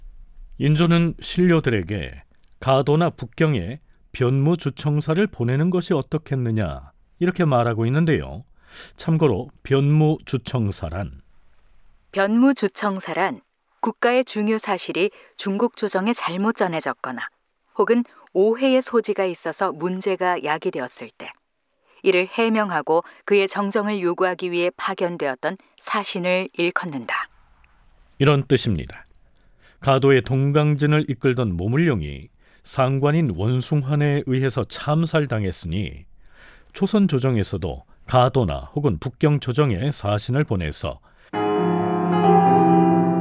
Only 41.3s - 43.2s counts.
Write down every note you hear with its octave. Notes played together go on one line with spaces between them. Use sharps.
G#2 G#4
F3
G#2
F3
G#4
F2 G4
C3 E3
F2
C3 E3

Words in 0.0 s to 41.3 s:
인조는 신료들에게 가도나 북경에 변무 주청사를 보내는 것이 어떻겠느냐 이렇게 말하고 있는데요. 참고로 변무 주청사란 변무 주청사란 국가의 중요 사실이 중국 조정에 잘못 전해졌거나 혹은 오해의 소지가 있어서 문제가 야기되었을 때 이를 해명하고 그의 정정을 요구하기 위해 파견되었던 사신을 일컫는다. 이런 뜻입니다. 가도의 동강진을 이끌던 모물룡이 상관인 원숭환에 의해서 참살당했으니 조선 조정에서도 가도나 혹은 북경 조정에 사신을 보내서